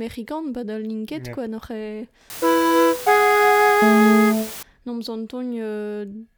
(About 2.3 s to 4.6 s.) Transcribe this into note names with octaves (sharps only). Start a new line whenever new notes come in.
E4 B4
G#4 F#5
A3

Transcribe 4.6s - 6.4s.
nom zantoñ euh,